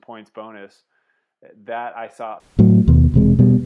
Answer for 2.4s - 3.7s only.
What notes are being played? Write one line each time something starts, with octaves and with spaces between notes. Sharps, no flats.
A2 F#3
D#2 B2
E1 C3 G#3
B2 G3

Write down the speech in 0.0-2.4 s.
points, bonus. That I saw